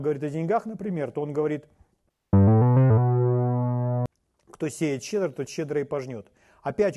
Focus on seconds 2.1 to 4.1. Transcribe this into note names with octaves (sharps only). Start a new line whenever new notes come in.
G2
A2
B2
C3
A2
B2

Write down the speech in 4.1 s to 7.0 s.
кто сеет щедро, тот щедро и пожнет. Опять